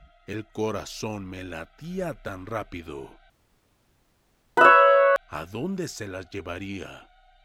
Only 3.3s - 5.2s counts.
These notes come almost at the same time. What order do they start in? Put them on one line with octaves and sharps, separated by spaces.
B4 E5 C#5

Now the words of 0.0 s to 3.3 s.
El corazón me latía tan rápido.